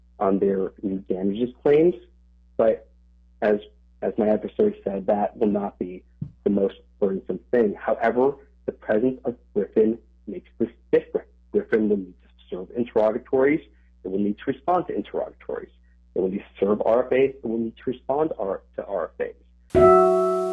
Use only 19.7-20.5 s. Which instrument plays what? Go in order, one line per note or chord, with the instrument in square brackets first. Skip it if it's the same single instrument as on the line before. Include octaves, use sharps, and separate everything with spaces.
[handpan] F#4 E5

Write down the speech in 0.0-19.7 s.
on their damages claims, but as as my adversary said, that will not be the most burdensome thing. However, the presence of Griffin makes this different. Griffin will need to serve interrogatories. It will need to respond to interrogatories. It will need to serve RFAs. It will need to respond to RFAs.